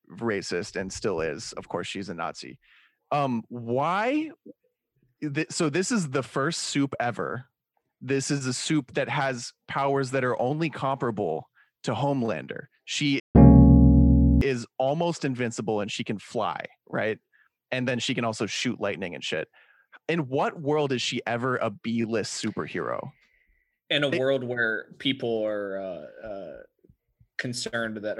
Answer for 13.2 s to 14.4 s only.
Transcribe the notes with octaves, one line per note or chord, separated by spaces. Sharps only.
C#2 C3 F3 A#3 C#4